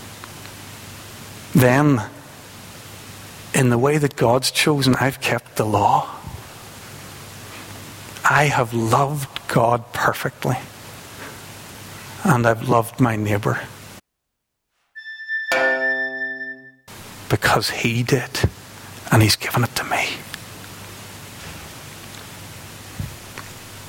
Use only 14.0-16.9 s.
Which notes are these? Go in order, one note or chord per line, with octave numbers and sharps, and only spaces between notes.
A6
C3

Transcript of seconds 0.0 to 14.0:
Then, in the way that God's chosen, I've kept the law. I have loved God perfectly. And I've loved my neighbor